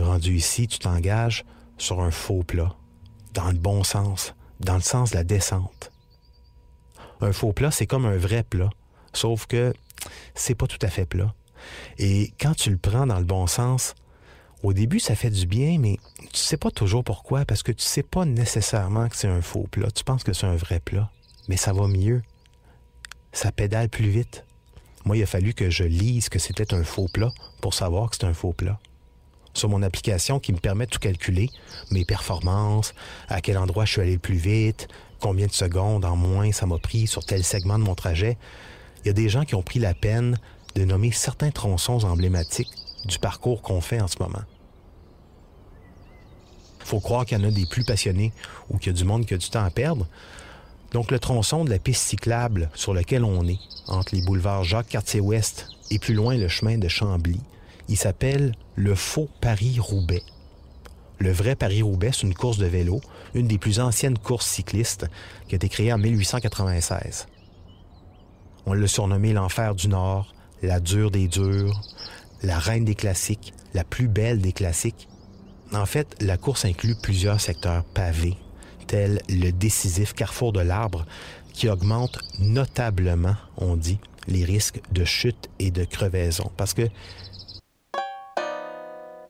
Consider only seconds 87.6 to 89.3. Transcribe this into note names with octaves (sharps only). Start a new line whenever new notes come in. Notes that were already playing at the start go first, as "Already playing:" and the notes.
C#5 G5
F3 B3 D#4 D5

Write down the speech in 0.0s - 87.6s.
rendu ici, tu t'engages sur un faux plat, dans le bon sens, dans le sens de la descente. Un faux plat, c'est comme un vrai plat, sauf que c'est pas tout à fait plat. Et quand tu le prends dans le bon sens, au début, ça fait du bien, mais tu sais pas toujours pourquoi, parce que tu sais pas nécessairement que c'est un faux plat. Tu penses que c'est un vrai plat mais ça va mieux. Ça pédale plus vite. Moi, il a fallu que je lise que c'était un faux plat pour savoir que c'est un faux plat. Sur mon application qui me permet de tout calculer, mes performances, à quel endroit je suis allé le plus vite, combien de secondes en moins ça m'a pris sur tel segment de mon trajet, il y a des gens qui ont pris la peine de nommer certains tronçons emblématiques du parcours qu'on fait en ce moment. Faut croire qu'il y en a des plus passionnés ou qu'il y a du monde qui a du temps à perdre, donc le tronçon de la piste cyclable sur lequel on est, entre les boulevards Jacques-Cartier-Ouest et plus loin le chemin de Chambly, il s'appelle le faux Paris-Roubaix. Le vrai Paris-Roubaix, c'est une course de vélo, une des plus anciennes courses cyclistes qui a été créée en 1896. On l'a surnommé l'enfer du Nord, la dure des durs, la reine des classiques, la plus belle des classiques. En fait, la course inclut plusieurs secteurs pavés, tels le décisif carrefour de l'arbre, qui augmente notablement, on dit, les risques de chute et de crevaison. Parce que,